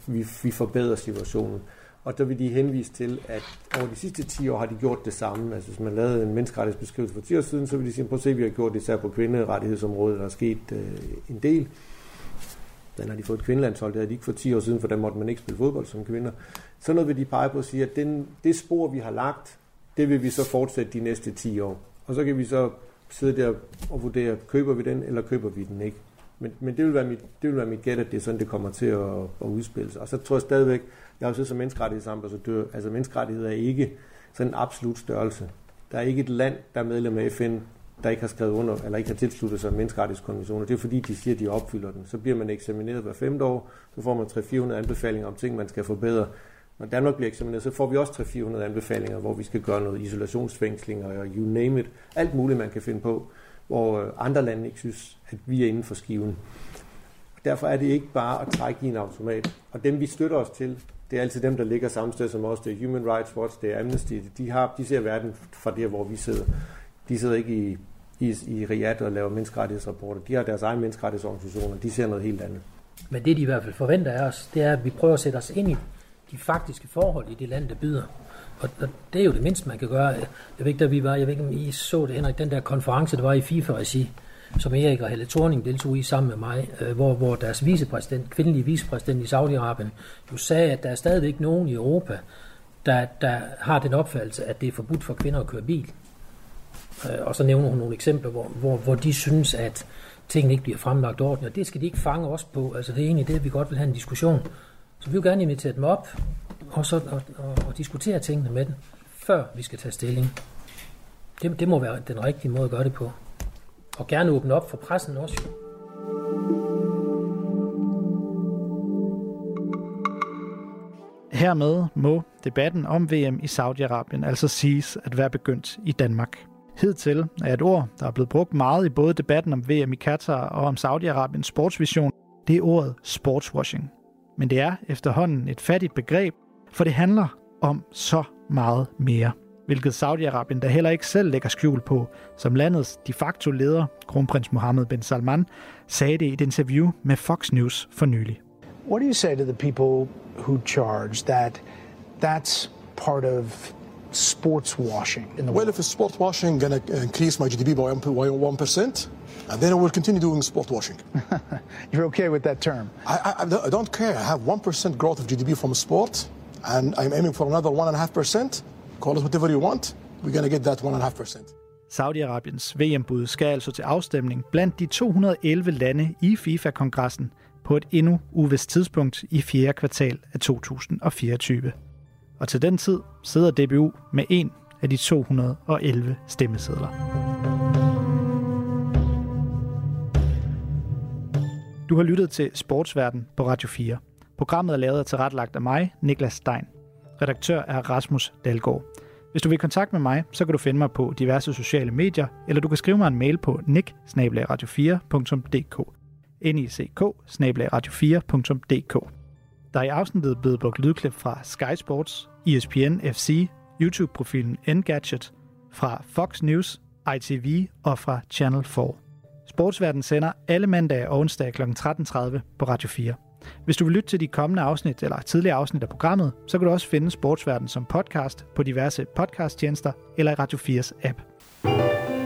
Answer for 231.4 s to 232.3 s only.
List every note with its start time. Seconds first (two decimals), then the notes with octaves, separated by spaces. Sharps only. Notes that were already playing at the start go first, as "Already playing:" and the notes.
231.64 D1 B2 G#4 G5 D7 F7
231.78 F4 B4 D5
231.90 A6
232.07 C4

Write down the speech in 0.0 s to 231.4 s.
vi, vi forbedrer situationen. Og der vil de henvise til, at over de sidste 10 år har de gjort det samme. Altså hvis man lavede en menneskerettighedsbeskrivelse for 10 år siden, så vil de sige, prøv at se, at vi har gjort det især på kvinderettighedsområdet, der er sket øh, en del. Den har de fået et kvindelandshold, det havde de ikke for 10 år siden, for der måtte man ikke spille fodbold som kvinder. Så noget vil de pege på at sige, at den, det spor, vi har lagt, det vil vi så fortsætte de næste 10 år. Og så kan vi så sidde der og vurdere, køber vi den, eller køber vi den ikke. Men, men det, vil være mit, det vil være mit gæt, at det er sådan, det kommer til at, at udspille sig. Og så tror jeg stadigvæk, jeg har jo siddet som menneskerettighedsambassadør, altså menneskerettigheder er ikke sådan en absolut størrelse. Der er ikke et land, der er medlem af FN, der ikke har skrevet under, eller ikke har tilsluttet sig menneskerettighedskonventioner. Det er fordi, de siger, at de opfylder den. Så bliver man eksamineret hver femte år, så får man 300-400 anbefalinger om ting, man skal forbedre. Når Danmark bliver eksamineret, så får vi også 300-400 anbefalinger, hvor vi skal gøre noget isolationsfængsling og you name it. Alt muligt, man kan finde på, hvor øh, andre lande ikke synes, at vi er inden for skiven. Derfor er det ikke bare at trække i en automat. Og dem, vi støtter os til, det er altid dem, der ligger samme sted som os. Det er Human Rights Watch, det er Amnesty. De, har, de ser verden fra der, hvor vi sidder. De sidder ikke i i, i Riyadh og laver menneskerettighedsrapporter. De har deres egen menneskerettighedsorganisationer, de ser noget helt andet. Men det, de i hvert fald forventer af os, det er, at vi prøver at sætte os ind i de faktiske forhold i det land, der byder. Og, og det er jo det mindste, man kan gøre. Jeg ved ikke, der vi var, jeg ved ikke, om I så det, Henrik, den der konference, der var i FIFA-regi, som Erik og Helle Thorning deltog i sammen med mig, øh, hvor, hvor deres vicepræsident, kvindelige vicepræsident i Saudi-Arabien, jo sagde, at der er stadigvæk nogen i Europa, der, der har den opfattelse, at det er forbudt for kvinder at køre bil. Øh, og så nævner hun nogle eksempler, hvor, hvor, hvor de synes, at tingene ikke bliver fremlagt ordentligt, og det skal de ikke fange os på. Altså det er egentlig det, vi godt vil have en diskussion. Så vi vil gerne invitere dem op, og, så, og, og, og diskutere tingene med dem, før vi skal tage stilling. Det, det må være den rigtige måde at gøre det på. Og gerne åbne op for pressen også jo. Hermed må debatten om VM i Saudi-Arabien altså siges at være begyndt i Danmark. Hidtil er et ord, der er blevet brugt meget i både debatten om VM i Katar og om Saudi-Arabiens sportsvision, det er ordet sportswashing. Men det er efterhånden et fattigt begreb, for det handler om så meget mere. Hvilket Saudi-Arabien da heller ikke selv lægger skjul på, som landets de facto leder, kronprins Mohammed bin Salman, sagde det i et interview med Fox News for nylig. What do you say to the people who charge that that's part of sports washing in the well, if it's sport washing going to increase my GDP by 1%, and then I will continue doing sport washing. You're okay with that term? I, I, I, don't care. I have 1% growth of GDP from sport, and I'm aiming for another 1.5%. Call it whatever you want. We're going to get that 1.5%. Saudi-Arabiens VM-bud skal altså til afstemning blandt de 211 lande i FIFA-kongressen på et endnu uvist tidspunkt i fjerde kvartal af 2024 og til den tid sidder DBU med en af de 211 stemmesedler. Du har lyttet til Sportsverden på Radio 4. Programmet er lavet og tilrettelagt af mig, Niklas Stein. Redaktør er Rasmus Dalgaard. Hvis du vil i kontakt med mig, så kan du finde mig på diverse sociale medier, eller du kan skrive mig en mail på nick 4dk nick 4dk Der er i afsnittet blevet brugt lydklip fra Sky Sports, ESPN FC, YouTube-profilen Engadget, fra Fox News, ITV og fra Channel 4. Sportsverden sender alle mandage og onsdag kl. 13.30 på Radio 4. Hvis du vil lytte til de kommende afsnit eller tidligere afsnit af programmet, så kan du også finde Sportsverden som podcast på diverse podcasttjenester eller i Radio 4's app.